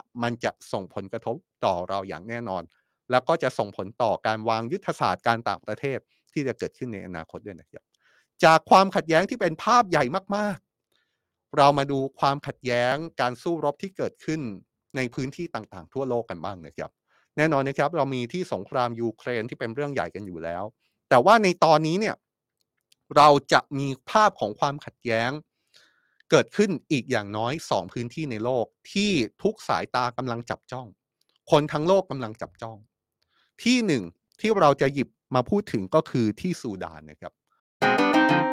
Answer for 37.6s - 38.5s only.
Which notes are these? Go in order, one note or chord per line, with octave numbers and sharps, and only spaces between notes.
B2 G#3 C4
G3 B3 D4
G2 C4 D#4
D3 F3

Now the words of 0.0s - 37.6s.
มันจะส่งผลกระทบต่อเราอย่างแน่นอนแล้วก็จะส่งผลต่อการวางยุทธศาสตร์การต่างประเทศที่จะเกิดขึ้นในอนาคตด้วยนะครับจากความขัดแย้งที่เป็นภาพใหญ่มากๆ เรามาดูความขัดแย้งการสู้รบที่เกิดขึ้นในพื้นที่ต่างๆ ทั่วโลกกันบ้างนะครับแน่นอนนะครับเรามีที่สงครามยูเครนที่เป็นเรื่องใหญ่กันอยู่แล้วแต่ว่าในตอนนี้เนี่ยเราจะมีภาพของความขัดแย้งเกิดขึ้นอีกอย่างน้อยสองพื้นที่ในโลกที่ทุกสายตากำลังจับจ้องคนทั้งโลกกำลังจับจ้องที่หนึ่งที่เราจะหยิบมาพูดถึงก็คือที่ซูดานนะครับ